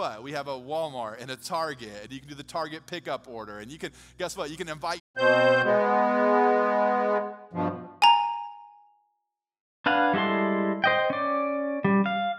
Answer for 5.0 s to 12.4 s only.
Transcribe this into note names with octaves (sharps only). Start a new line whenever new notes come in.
B2 C4 C5 G6
G#3 B3
G2 B2 F3
G#5 A#5
D4 B4 F5 F#5 G#5
G3 G#3 E4 A4 C6
C5 D#5 G5
C#4 D5
G3
F5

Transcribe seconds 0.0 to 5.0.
what? We have a Walmart and a Target, and you can do the Target pickup order. And you can, guess what? You can invite